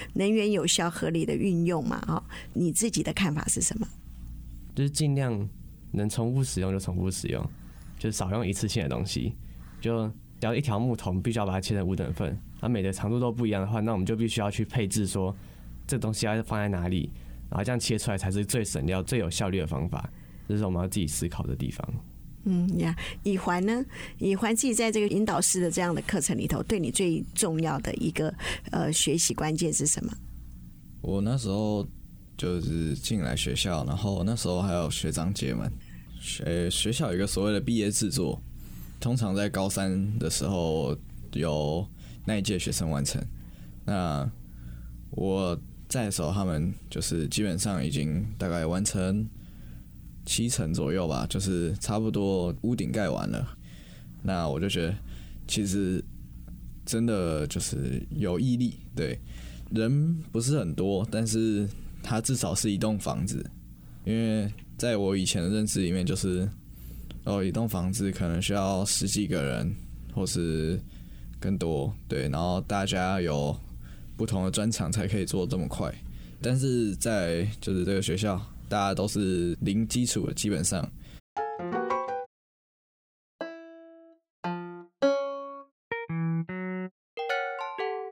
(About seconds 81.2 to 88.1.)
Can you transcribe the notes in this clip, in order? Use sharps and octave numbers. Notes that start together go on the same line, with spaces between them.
A4 F5 G#5
F3
A#3 F#4 G4 B4 F#5
C5 G5 B5 C#6
B4 G5
E4
F3
C#4
A#4
E3
F#3
A#4 G5
C#5 F#5 F6 F#6 A6 C#7
A5 C6
G4 A4 F#5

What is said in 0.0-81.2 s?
能源有效合理的运用嘛，哈，你自己的看法是什么？就是尽量能重复使用就重复使用，就是少用一次性的东西。就只要一条木头，必须要把它切成五等份，它每的长度都不一样的话，那我们就必须要去配置说这东西要放在哪里，然然后这样切出来才是最省料、最有效率的方法。这是我们要自己思考的地方。嗯呀，以环呢？以环自己在这个引导师的这样的课程里头，对你最重要的一个呃学习关键是什么？我那时候就是进来学校，然后那时候还有学长姐们，学学校有一个所谓的毕业制作，通常在高三的时候由那一届学生完成。那我在的时候，他们就是基本上已经大概完成。七成左右吧，就是差不多屋顶盖完了。那我就觉得，其实真的就是有毅力。对，人不是很多，但是它至少是一栋房子。因为在我以前的认知里面，就是哦，一栋房子可能需要十几个人，或是更多。对，然后大家有不同的专长才可以做这么快。但是在就是这个学校。大家都是零基础的，基本上